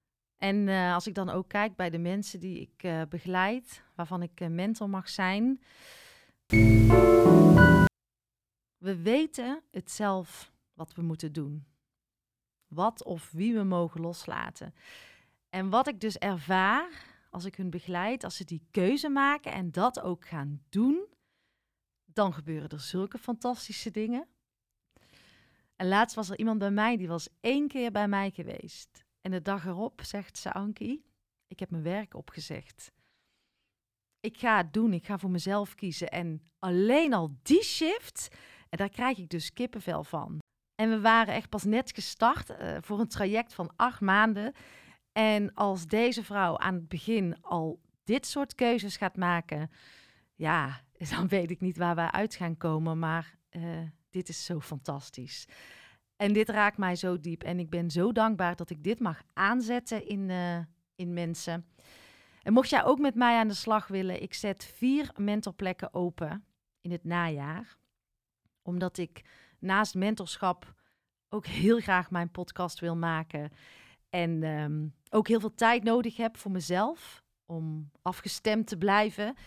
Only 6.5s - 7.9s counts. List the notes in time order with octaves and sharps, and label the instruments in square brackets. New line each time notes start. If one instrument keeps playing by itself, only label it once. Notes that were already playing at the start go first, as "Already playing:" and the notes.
[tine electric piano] G1 A2 C3 C#7
F4 F#4 A4 D5
E3 F#3 G#3 D4 E4 F#4
A#1 E2 G3 B5 F#6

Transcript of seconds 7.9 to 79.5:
We weten het zelf wat we moeten doen. Wat of wie we mogen loslaten. En wat ik dus ervaar als ik hun begeleid, als ze die keuze maken en dat ook gaan doen, dan gebeuren er zulke fantastische dingen. En laatst was er iemand bij mij, die was één keer bij mij geweest. En de dag erop zegt ze, Ankie, ik heb mijn werk opgezegd. Ik ga het doen, ik ga voor mezelf kiezen. En alleen al die shift, en daar krijg ik dus kippenvel van. En we waren echt pas net gestart uh, voor een traject van acht maanden. En als deze vrouw aan het begin al dit soort keuzes gaat maken, ja, dan weet ik niet waar we uit gaan komen. Maar uh, dit is zo fantastisch. En dit raakt mij zo diep. En ik ben zo dankbaar dat ik dit mag aanzetten in, uh, in mensen. En mocht jij ook met mij aan de slag willen, ik zet vier mentorplekken open in het najaar. Omdat ik naast mentorschap ook heel graag mijn podcast wil maken. En um, ook heel veel tijd nodig heb voor mezelf om afgestemd te blijven.